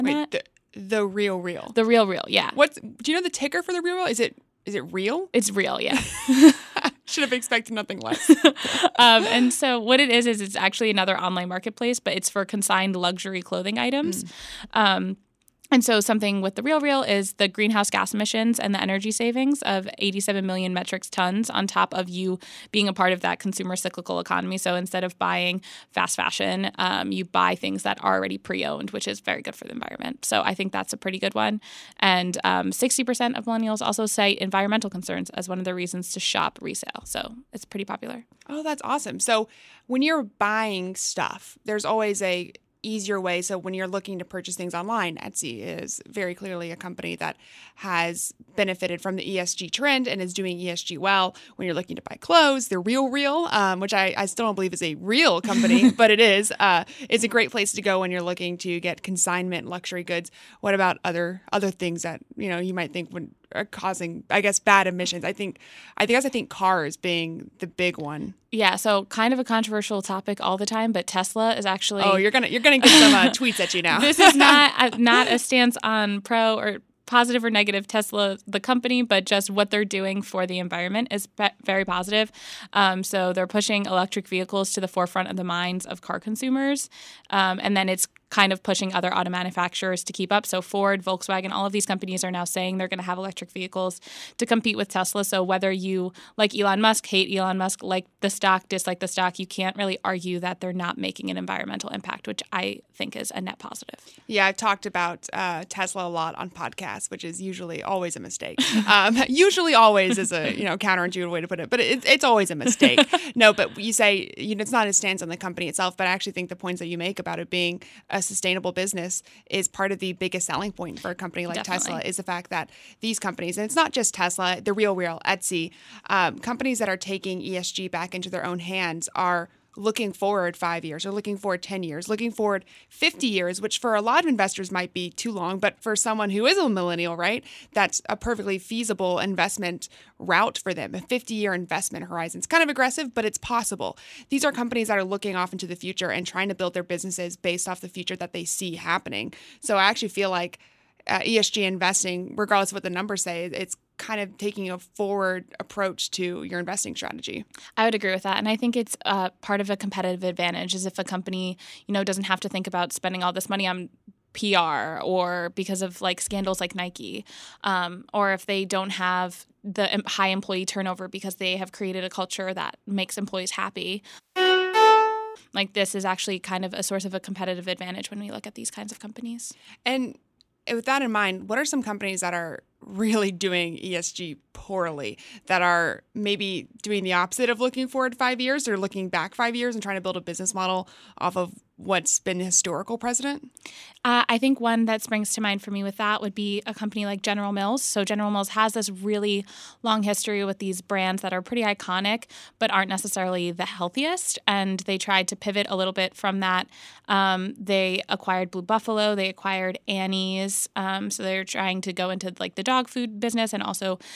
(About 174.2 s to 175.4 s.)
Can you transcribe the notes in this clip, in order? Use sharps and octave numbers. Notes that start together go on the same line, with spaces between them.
F#4
A4